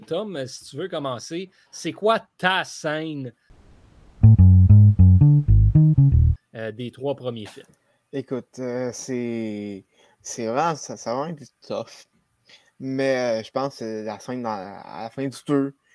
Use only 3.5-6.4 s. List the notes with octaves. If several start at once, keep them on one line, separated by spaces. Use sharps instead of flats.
A2
F#2
G#2
F#2
D3
G#1
D#3
C#3
D#1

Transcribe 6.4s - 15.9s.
euh, des trois premiers films? Écoute, euh, c'est vraiment, ça, ça tough. Mais euh, je pense que la scène à la fin du tour,